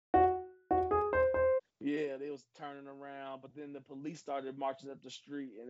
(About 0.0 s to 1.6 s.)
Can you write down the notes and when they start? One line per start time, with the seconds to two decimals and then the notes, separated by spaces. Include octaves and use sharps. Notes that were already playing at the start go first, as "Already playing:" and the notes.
0.14 F#4
0.71 F#4
0.91 G#4
1.13 C5
1.34 C5